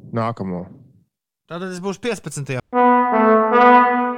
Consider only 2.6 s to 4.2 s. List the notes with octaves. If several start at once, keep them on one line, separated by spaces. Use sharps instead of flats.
B3
A3
B3